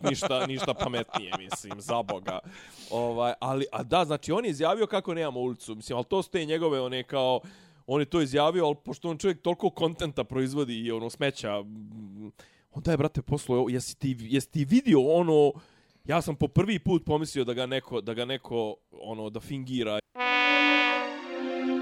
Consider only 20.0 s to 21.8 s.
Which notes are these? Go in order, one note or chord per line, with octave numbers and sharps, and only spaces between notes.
B3 D4 C#5 A#5
C4 F4